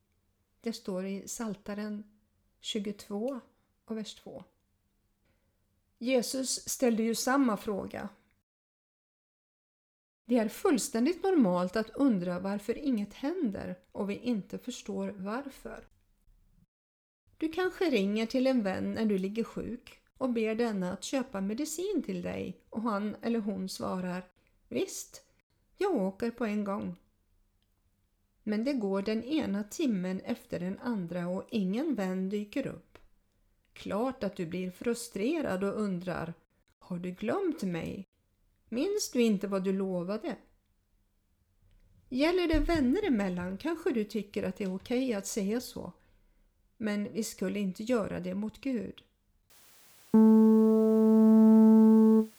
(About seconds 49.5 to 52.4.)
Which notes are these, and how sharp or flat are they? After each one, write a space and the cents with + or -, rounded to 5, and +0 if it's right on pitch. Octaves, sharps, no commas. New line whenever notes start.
A3 +0